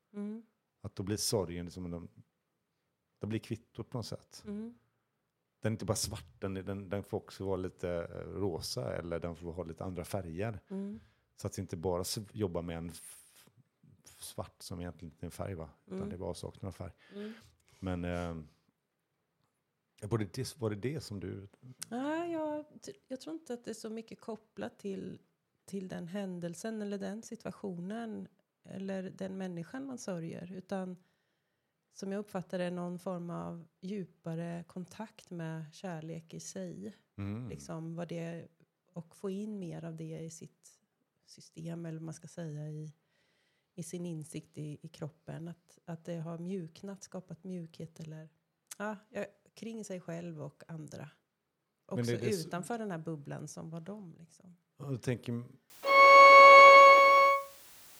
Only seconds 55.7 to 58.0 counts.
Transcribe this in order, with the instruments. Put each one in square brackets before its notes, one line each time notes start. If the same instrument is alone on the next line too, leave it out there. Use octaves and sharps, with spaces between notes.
[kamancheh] C#5 C#6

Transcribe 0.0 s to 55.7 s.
Mm. Att då blir sorgen som en... Det blir kvittot på något sätt. Mm. Den är inte bara svart, den, är- den, den får också vara lite eh, rosa eller den får ha lite andra färger. Mm. Så att inte bara jobba med en svart som egentligen inte är en färg va? Utan Mm. det var avsaknad av färg. Mm. Men eh, var, det det, var det det som du... Nej, jag, jag tror inte att det är så mycket kopplat till, till den händelsen eller den situationen eller den människan man sörjer. Utan som jag uppfattar det någon form av djupare kontakt med kärlek i sig. Mm. Liksom vad det, och få in mer av det i sitt system eller vad man ska säga i, i sin insikt i, i kroppen. Att, att det har mjuknat, skapat mjukhet eller ja, ja, kring sig själv och andra. Också det det utanför den här bubblan som var de. Liksom. Jag tänker